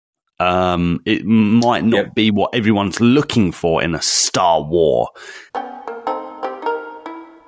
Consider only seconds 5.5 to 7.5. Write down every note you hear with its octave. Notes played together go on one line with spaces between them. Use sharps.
B3 C#4 G5
A#3
A3 C4 D#4
C4 G4
D#4 A#4
E4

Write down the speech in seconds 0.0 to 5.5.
Um, it might not Yep. be what everyone's looking for in a Star War.